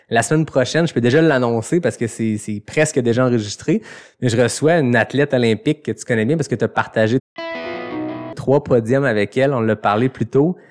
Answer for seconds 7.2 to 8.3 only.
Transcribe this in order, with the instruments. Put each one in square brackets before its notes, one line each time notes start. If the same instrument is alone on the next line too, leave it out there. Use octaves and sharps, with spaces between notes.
[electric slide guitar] E4
B3
[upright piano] F4
[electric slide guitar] F#3
[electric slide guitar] B2 [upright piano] D#4
[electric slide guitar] E4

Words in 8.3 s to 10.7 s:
trois podiums avec elle. On l'a parlé plus tôt.